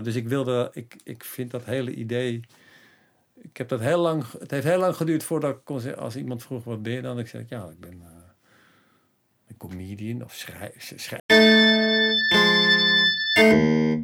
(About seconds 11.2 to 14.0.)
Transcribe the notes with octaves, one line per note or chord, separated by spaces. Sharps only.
A3 D#4 A6
F3 G#3
A3 D#4 F5
D#2